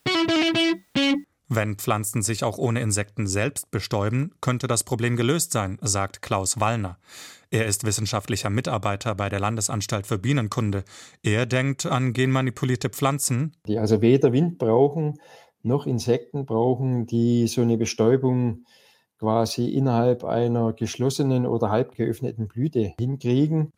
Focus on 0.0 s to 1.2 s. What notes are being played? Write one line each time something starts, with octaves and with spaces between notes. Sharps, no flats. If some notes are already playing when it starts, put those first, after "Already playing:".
F#4
E4
E4
D#4
E4
E4
C#4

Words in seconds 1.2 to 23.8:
Wenn Pflanzen sich auch ohne Insekten selbst bestäuben, könnte das Problem gelöst sein, sagt Klaus Wallner. Er ist wissenschaftlicher Mitarbeiter bei der Landesanstalt für Bienenkunde. Er denkt an genmanipulierte Pflanzen, die also weder Wind brauchen noch Insekten brauchen, die so eine Bestäubung quasi innerhalb einer geschlossenen oder halb geöffneten Blüte hinkriegen.